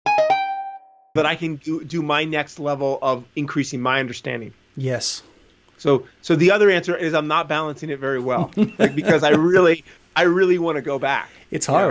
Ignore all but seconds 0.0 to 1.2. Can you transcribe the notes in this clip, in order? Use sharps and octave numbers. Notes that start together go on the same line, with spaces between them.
G#5
D#5
G5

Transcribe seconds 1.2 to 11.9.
that I can do, do my next level of increasing my understanding. Yes. So so the other answer is I'm not balancing it very well like, because I really I really want to go back. It's hard.